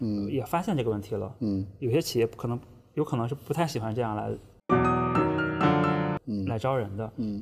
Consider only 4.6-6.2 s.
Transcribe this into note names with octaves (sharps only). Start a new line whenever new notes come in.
E2 B2 F#3 D6
D#6
F#2 D#3 F#3 E6
F6
F#2 D3 F3 E6
E6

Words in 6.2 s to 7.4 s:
来招人的。嗯。